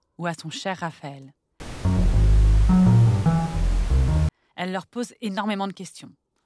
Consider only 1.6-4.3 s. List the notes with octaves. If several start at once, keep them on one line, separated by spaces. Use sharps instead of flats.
F#2
F1
G#1
F#3
A#2
G2
E3
F1
C2
D#2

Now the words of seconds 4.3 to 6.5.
Elle leur pose énormément de questions,